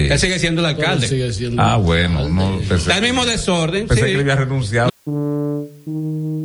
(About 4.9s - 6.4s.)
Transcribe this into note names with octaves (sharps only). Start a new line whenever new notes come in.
D3
D#3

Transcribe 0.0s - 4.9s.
él sigue siendo el alcalde. sigue siendo Ah, bueno, no Está el mismo desorden. pensé sí. que le había renunciado.